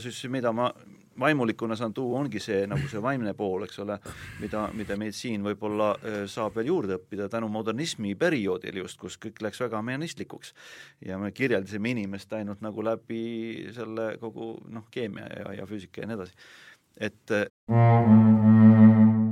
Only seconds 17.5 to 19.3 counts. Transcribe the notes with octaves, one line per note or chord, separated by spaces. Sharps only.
A#2
A2
A2